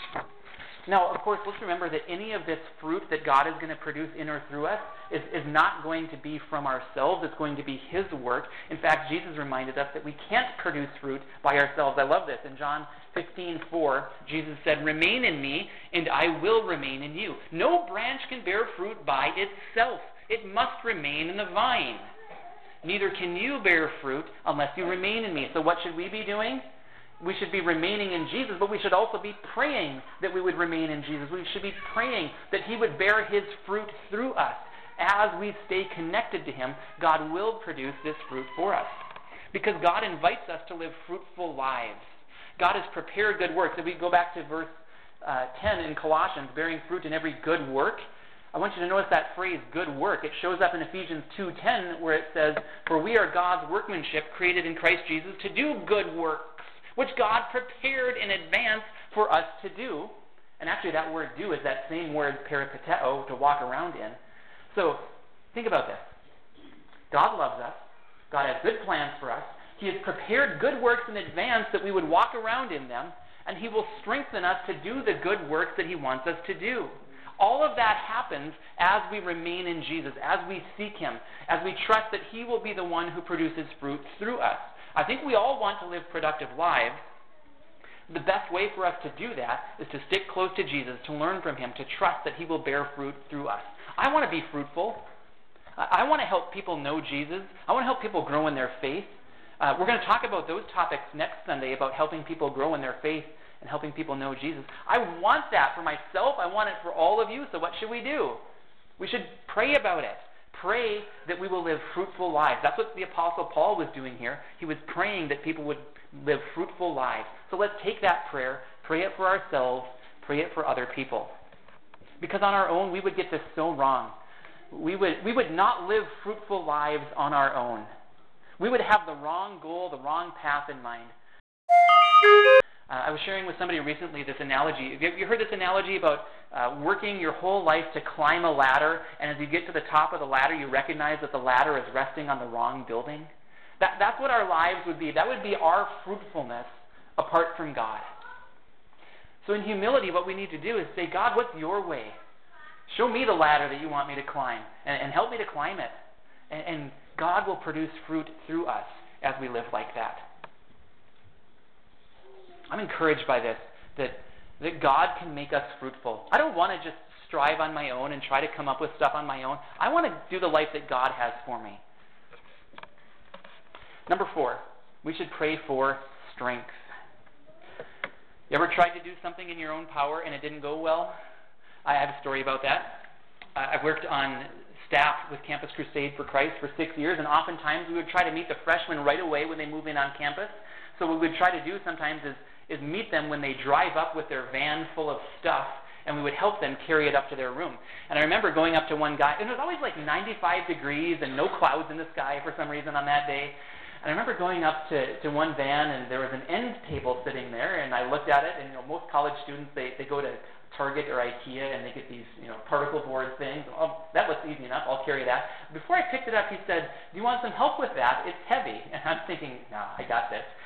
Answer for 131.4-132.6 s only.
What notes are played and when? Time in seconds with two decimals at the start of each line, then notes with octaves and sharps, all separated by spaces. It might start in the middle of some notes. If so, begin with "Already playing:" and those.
131.69 F5
131.88 D#6 G7
132.02 D#6 D7
132.23 G#4 D#6 G#6 C7
132.45 C5 D#7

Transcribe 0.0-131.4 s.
Now, of course, let's remember that any of this fruit that God is going to produce in or through us is, is not going to be from ourselves. It's going to be His work. In fact, Jesus reminded us that we can't produce fruit by ourselves. I love this. In John 15, 4, Jesus said, Remain in me, and I will remain in you. No branch can bear fruit by itself, it must remain in the vine. Neither can you bear fruit unless you remain in me. So, what should we be doing? We should be remaining in Jesus, but we should also be praying that we would remain in Jesus. We should be praying that He would bear His fruit through us. As we stay connected to Him, God will produce this fruit for us. Because God invites us to live fruitful lives. God has prepared good works. If we go back to verse uh, 10 in Colossians, bearing fruit in every good work, I want you to notice that phrase, good work. It shows up in Ephesians 2.10 where it says, For we are God's workmanship created in Christ Jesus to do good works which God prepared in advance for us to do. And actually, that word do is that same word peripateo, to walk around in. So, think about this. God loves us. God has good plans for us. He has prepared good works in advance that we would walk around in them, and He will strengthen us to do the good works that He wants us to do. All of that happens as we remain in Jesus, as we seek Him, as we trust that He will be the one who produces fruit through us. I think we all want to live productive lives. The best way for us to do that is to stick close to Jesus, to learn from Him, to trust that He will bear fruit through us. I want to be fruitful. I want to help people know Jesus. I want to help people grow in their faith. Uh, we're going to talk about those topics next Sunday about helping people grow in their faith and helping people know Jesus. I want that for myself. I want it for all of you. So, what should we do? We should pray about it pray that we will live fruitful lives. That's what the Apostle Paul was doing here. He was praying that people would live fruitful lives. So let's take that prayer pray it for ourselves, pray it for other people. Because on our own, we would get this so wrong. We would, we would not live fruitful lives on our own. We would have the wrong goal, the wrong path in mind.